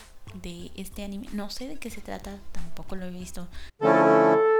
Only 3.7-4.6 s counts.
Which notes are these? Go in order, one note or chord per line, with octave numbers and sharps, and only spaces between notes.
D3 F3 A3 C#4 E4 A4
A4
A4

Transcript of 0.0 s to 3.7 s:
de este anime, no sé de qué se trata, tampoco lo he visto.